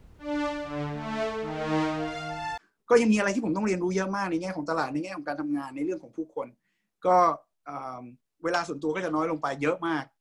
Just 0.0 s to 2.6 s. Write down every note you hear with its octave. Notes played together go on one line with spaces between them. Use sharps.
D4
D3
A3
D#3
F5
A5